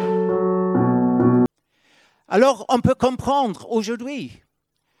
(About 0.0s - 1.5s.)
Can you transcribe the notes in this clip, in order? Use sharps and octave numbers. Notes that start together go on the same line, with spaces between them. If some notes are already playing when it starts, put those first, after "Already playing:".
Already playing: F#3 A4 A5
F#3
B2
B2